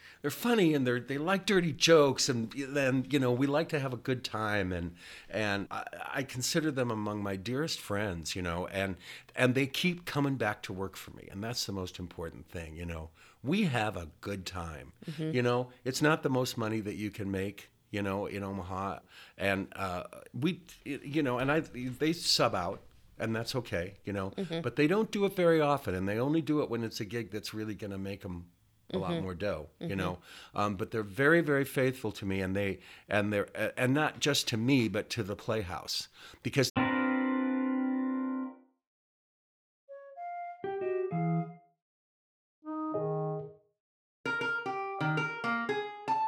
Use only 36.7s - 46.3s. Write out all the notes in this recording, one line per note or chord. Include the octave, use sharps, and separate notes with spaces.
C4 D4 F4 A#4 B4
C#5
F5
G4 G5
F#4 G4 D#5
E3 G#4 F5
D#4
D#3 G#4 D#5
A#4
A#4
G4
D#3
A#4
A#3
G#4
A5